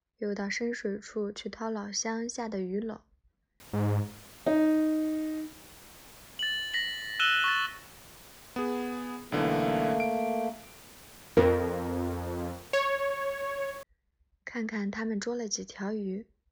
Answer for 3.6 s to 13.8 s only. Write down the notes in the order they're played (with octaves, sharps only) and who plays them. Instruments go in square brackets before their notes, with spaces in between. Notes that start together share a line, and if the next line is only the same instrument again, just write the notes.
[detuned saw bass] G#2
[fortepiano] D#4
[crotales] A6 F#7
A#6 B6 F#7
E6 F#6 D#7 E7 F#7 G7
C#6 A6
[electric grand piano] B3 G#4
[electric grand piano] B1 D3 E3 [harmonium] A3 A#3
[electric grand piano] D7
[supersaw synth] F2 [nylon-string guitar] A#4
[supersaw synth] C#5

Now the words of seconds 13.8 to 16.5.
看看他们捉了几条鱼。